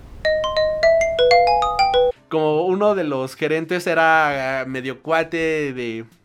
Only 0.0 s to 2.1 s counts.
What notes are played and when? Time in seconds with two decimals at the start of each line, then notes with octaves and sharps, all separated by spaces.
0.25 D#5
0.44 C6
0.57 D#5
0.83 E5
1.01 C7
1.19 B4
1.31 F5
1.47 G#5
1.62 D#6
1.79 G5
1.94 B4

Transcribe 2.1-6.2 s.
como uno de los gerentes era eh, medio cuate de...